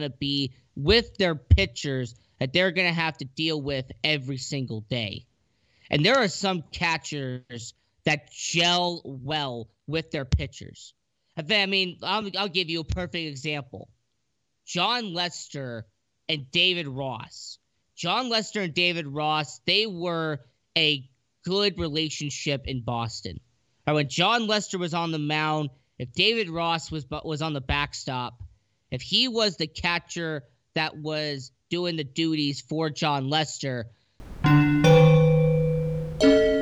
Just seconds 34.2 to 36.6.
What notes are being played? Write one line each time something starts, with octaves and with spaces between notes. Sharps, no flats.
D3 D4 E7
D#3 B4 C5 D7
C#4 A4 D#5